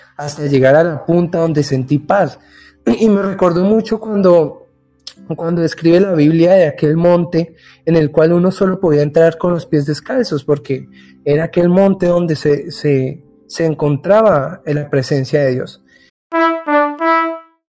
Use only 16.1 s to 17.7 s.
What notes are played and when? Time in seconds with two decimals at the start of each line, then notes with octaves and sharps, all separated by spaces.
16.33 E4
16.67 D4
17.00 E4